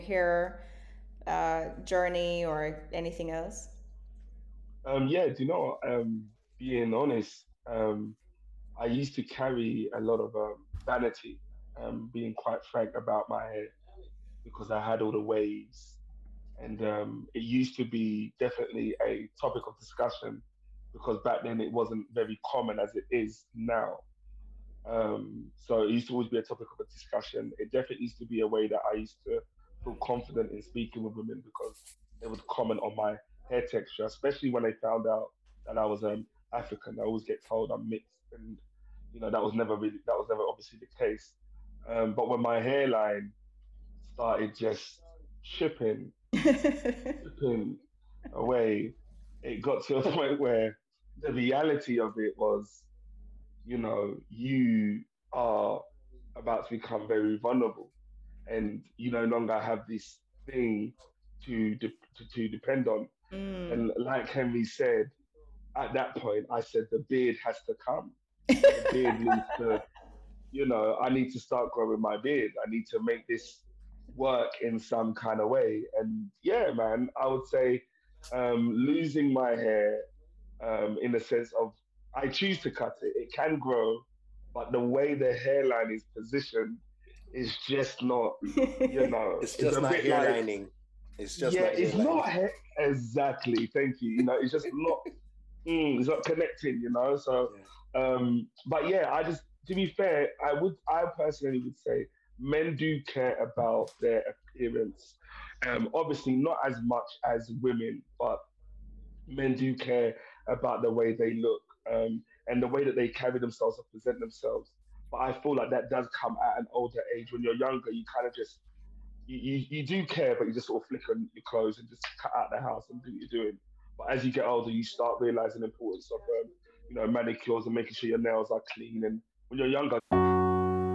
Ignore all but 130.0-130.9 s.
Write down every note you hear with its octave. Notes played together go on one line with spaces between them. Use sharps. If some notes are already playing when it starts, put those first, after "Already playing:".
F#2 F#4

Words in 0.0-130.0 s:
hair uh, journey or anything else? Um, yeah, do you know, um, being honest, um, I used to carry a lot of um, vanity, um, being quite frank about my hair, because I had all the waves. And um, it used to be definitely a topic of discussion because back then it wasn't very common as it is now. Um, so it used to always be a topic of a discussion. It definitely used to be a way that I used to feel confident in speaking with women because they would comment on my hair texture, especially when they found out that I was um, African. I always get told I'm mixed, and you know that was never really that was never obviously the case. Um, but when my hairline started just chipping, chipping away, it got to a point where the reality of it was, you know, you are about to become very vulnerable, and you no longer have this thing to de- to, to depend on. Mm. And like Henry said, at that point, I said the beard has to come. The beard needs to, you know, I need to start growing my beard. I need to make this work in some kind of way. And yeah, man, I would say um, losing my hair um, in the sense of I choose to cut it. It can grow, but the way the hairline is positioned is just not, you know, it's just it's not hairlining. Like, it's just yeah, it's not exactly. Thank you. You know, it's just not. mm, it's not connecting. You know, so. Yeah. Um, but yeah, I just to be fair, I would, I personally would say, men do care about their appearance. Um, obviously, not as much as women, but men do care about the way they look um, and the way that they carry themselves or present themselves. But I feel like that does come at an older age. When you're younger, you kind of just you, you, you do care, but you just sort of flick on your clothes and just cut out the house and do what you're doing. But as you get older, you start realizing the importance of um, you know manicures and making sure your nails are clean. And when you're younger,